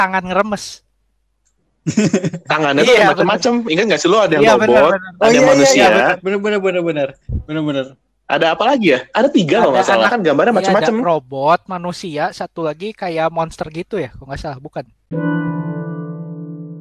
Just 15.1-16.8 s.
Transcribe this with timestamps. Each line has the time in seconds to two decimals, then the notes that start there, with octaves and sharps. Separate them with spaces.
15.11 E3 F3 D4 B4 C5
15.47 D3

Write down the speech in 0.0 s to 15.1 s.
tangan ngeremes. Tangannya tuh Iya, macam-macam. Ingat nggak sih lo ada yang Iya robot, bener bener. ada yang manusia, bener bener bener bener bener bener. Ada apa lagi ya? Ada tiga kalau Ada nggak salah kan gambarnya Iya, macam-macam. ada robot, manusia, satu lagi kayak monster gitu ya, kalau nggak salah, bukan.